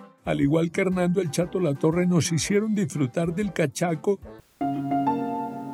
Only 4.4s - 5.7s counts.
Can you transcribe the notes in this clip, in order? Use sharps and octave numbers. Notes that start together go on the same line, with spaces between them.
C#3 F5
C#3
C#3 F5
A#3 A5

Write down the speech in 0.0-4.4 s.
al igual que Hernando el Chato La Torre, nos hicieron disfrutar del cachaco